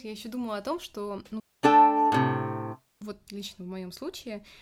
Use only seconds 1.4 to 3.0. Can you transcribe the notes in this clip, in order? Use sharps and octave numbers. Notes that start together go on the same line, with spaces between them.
A3 D4 A4 G5
A2 C3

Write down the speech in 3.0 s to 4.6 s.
вот лично в моем случае,